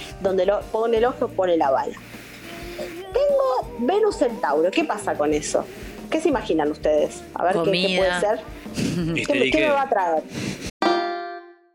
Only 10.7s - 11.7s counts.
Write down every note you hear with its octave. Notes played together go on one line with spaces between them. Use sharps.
F4 G4